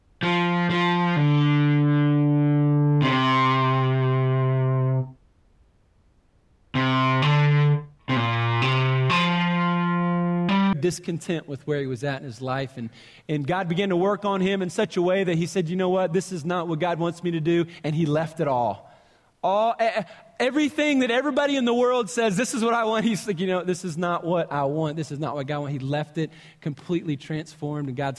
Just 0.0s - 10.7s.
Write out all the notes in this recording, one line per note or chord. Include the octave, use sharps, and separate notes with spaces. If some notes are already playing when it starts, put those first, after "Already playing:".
F3
F3
D3
C3
C3
D3
C3
A#2
C3
F3
G3